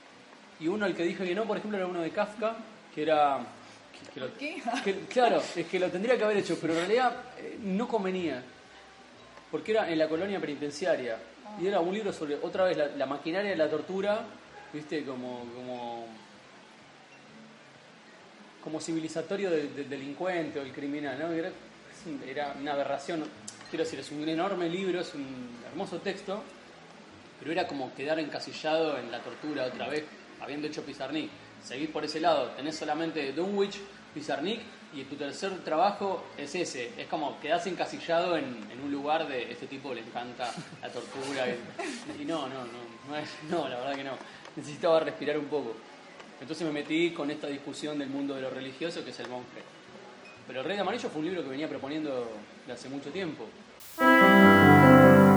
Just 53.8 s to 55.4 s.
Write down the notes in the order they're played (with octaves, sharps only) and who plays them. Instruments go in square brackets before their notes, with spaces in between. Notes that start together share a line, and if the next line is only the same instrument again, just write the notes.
[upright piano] C4 [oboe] E4
[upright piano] G3
G2
D3
C4
G3